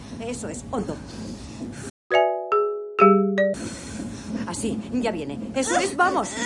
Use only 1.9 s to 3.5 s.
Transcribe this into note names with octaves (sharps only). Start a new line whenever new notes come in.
F#4 B4 D5 E5 G#5
G#4
G3 G4 G#4
D5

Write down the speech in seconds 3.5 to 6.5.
Así, ya viene. Eso es, vamos.